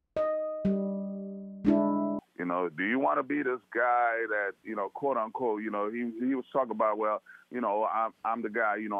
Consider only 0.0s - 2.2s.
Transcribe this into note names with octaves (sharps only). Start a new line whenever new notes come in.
D#5
G3
G#3 D4 E4